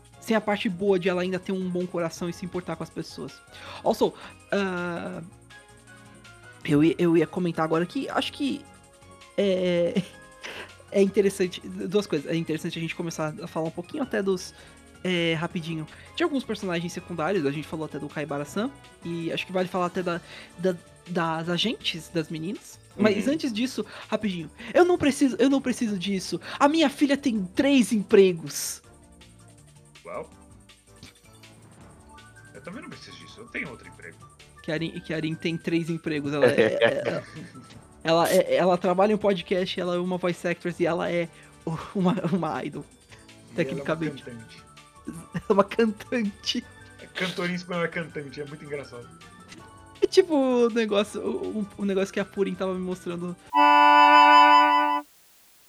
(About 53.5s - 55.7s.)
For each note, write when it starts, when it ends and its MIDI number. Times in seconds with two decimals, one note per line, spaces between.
53.54 54.97 62
53.54 54.97 78
53.54 54.97 81
53.54 54.97 83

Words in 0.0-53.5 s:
sem a parte boa de ela ainda ter um bom coração e se importar com as pessoas. Also, ah, eu, ia, eu ia comentar agora que acho que é, é interessante. Duas coisas. É interessante a gente começar a falar um pouquinho até dos. é, rapidinho. De alguns personagens secundários, a gente falou até do Kaibara-san. E acho que vale falar até da, da- das agentes das meninas. Mas Uhum. antes disso, rapidinho. Eu não preciso, eu não preciso disso. A minha filha tem três empregos. Well. Eu também não preciso disso, eu tenho outro emprego. Que a Arin, que a Arin tem três empregos. Ela, é, é- ela, é- ela trabalha em um podcast, ela é uma voice actress e ela é uma, uma idol. E Tecnicamente. Ela é uma cantante. É uma cantante. É cantora em espanhol é cantante, é muito engraçado. É tipo o negócio, o, o negócio que a Purin tava me mostrando